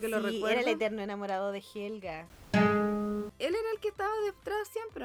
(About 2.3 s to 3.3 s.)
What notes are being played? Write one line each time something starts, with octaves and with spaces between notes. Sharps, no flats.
G#3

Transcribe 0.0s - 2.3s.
que lo recuerdo. era el eterno enamorado de Helga.